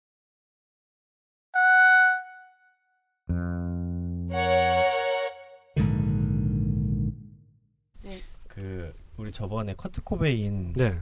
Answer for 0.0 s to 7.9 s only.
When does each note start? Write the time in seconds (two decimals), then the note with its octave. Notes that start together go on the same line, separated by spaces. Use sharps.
1.56 F#5
3.29 F2
4.32 A#4 C#5 F#5
5.76 A#1 G#2 D3 D#3